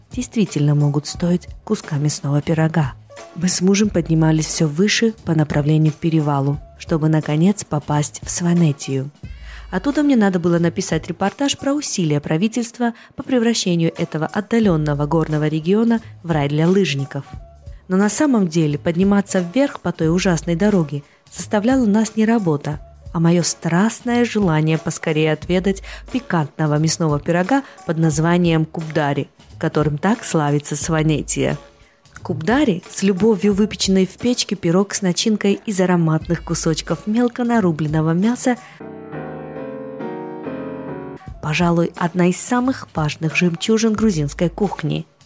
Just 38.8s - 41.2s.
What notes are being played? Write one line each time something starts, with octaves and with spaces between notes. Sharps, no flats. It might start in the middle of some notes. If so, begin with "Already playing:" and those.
Already playing: F#2 D#3 A3
D#2 D#3 A3 C4 F#4
C#3 A3 C4
D#3 F#3 A#3 D#4
F2 C#3 A3 C4 D#4
D#2 C#3 F#3